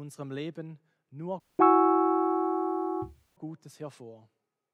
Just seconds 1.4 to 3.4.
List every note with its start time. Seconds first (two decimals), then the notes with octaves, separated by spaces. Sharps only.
1.59 E4 F#4 F#5 G#5 C#6 E6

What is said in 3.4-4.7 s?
Gutes hervor.